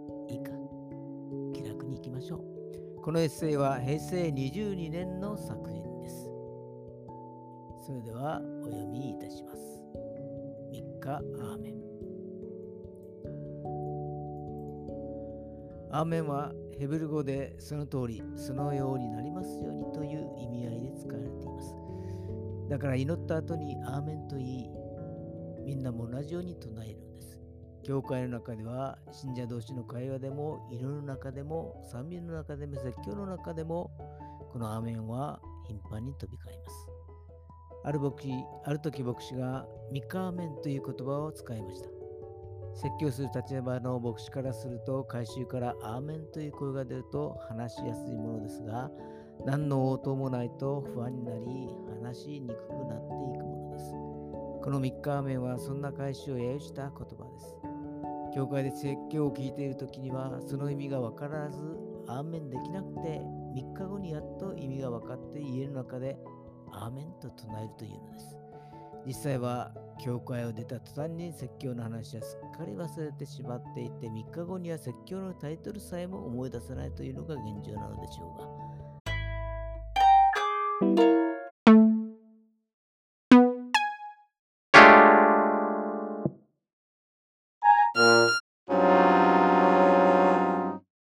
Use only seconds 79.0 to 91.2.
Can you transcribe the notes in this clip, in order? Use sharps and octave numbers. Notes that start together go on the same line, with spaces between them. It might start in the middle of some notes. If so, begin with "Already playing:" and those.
G#1 E4
G5 A#5
G#4 D6 G6
G3 B3 E4
E4 F4 A#4 C#5
A3
B3
G#5
G#3 A3 D4 F4 G4 C#5
G#5 A#5
A#2 F6
G2 F#3 C4 C#4 D#4 F4